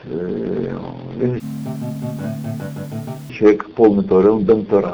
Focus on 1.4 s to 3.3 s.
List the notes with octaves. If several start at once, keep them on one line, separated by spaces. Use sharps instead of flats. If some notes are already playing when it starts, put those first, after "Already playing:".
Already playing: D3 A3 C4
C3
B2
B2
G2
A2
A2
G2
G2
A2
C3